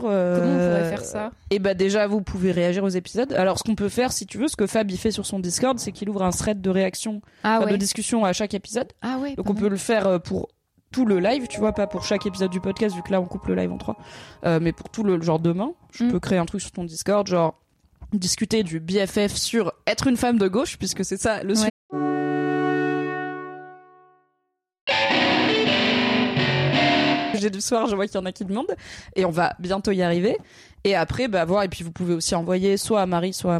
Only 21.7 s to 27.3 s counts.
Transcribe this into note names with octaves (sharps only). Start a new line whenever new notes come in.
D3 F#4
C#5 G5 A5
B3 C#4 D#4 F4 F#4
A4
A3 B3 G4 D5
C#3 F#4
C4 D4 F#4 D#5 F5